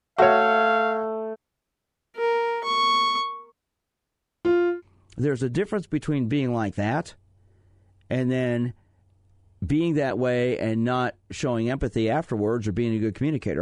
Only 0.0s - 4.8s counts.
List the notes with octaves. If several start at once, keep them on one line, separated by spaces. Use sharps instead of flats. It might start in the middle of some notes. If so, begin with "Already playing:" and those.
A3 F#4 C#5 F5
A#4
C#6
F4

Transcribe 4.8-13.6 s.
there's a difference between being like that and then being that way and not showing empathy afterwards or being a good communicator.